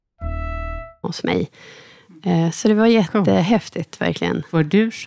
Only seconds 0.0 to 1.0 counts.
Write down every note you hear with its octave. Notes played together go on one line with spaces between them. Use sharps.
D#1 E5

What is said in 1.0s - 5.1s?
hos mig. Uh, så det var jättehäftigt, verkligen. Får du